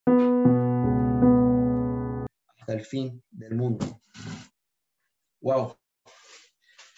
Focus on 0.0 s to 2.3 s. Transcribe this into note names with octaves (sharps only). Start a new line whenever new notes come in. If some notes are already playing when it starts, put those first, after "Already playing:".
B3
B2
C#2
B3